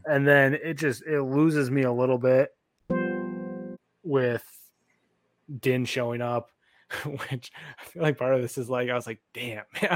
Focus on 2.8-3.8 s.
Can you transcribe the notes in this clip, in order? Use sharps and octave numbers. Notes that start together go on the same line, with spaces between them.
F3 G3 B3 C5